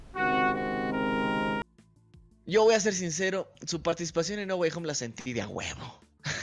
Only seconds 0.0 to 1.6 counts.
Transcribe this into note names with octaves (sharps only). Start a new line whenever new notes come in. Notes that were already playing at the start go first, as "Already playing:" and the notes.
C#2 C3 D#3 G#3 C4 F#4
F#4
A#4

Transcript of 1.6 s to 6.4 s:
Yo voy a ser sincero, su participación en No Way Home la sentí de a huevo.